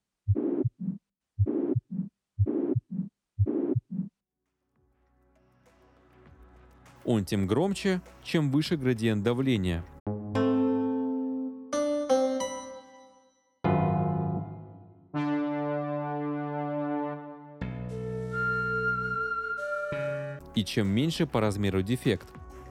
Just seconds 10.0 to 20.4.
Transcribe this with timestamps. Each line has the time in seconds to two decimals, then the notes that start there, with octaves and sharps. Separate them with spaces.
10.07 G#2
10.35 A3 C4
11.73 D4
12.10 C4
12.40 B5
13.64 G#1 F#2 F4 B4
15.14 D3 D4
17.61 B1
17.90 A4
18.33 F6
19.57 D5
19.92 C#3